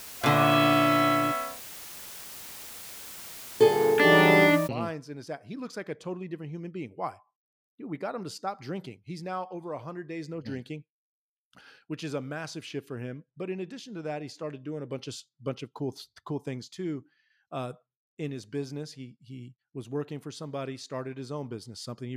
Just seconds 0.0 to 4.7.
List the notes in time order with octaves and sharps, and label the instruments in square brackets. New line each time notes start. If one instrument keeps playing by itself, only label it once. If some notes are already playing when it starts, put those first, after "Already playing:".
[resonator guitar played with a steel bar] A#2 D3 [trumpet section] B3 C#4 E5
[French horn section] G2 A#2 D3 [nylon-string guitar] G#4 A4
[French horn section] C#3 F#3 G3 [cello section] E3 D#4 D5 [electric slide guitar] D4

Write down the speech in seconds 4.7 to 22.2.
lines in his abs. He looks like a totally different human being. Why? Dude, we got him to stop drinking. He's now over 100 days no mm-hmm. drinking which is a massive shift for him. But in addition to that, he started doing a bunch of bunch of cool cool things too. Uh, in his business, he he was working for somebody, started his own business, something he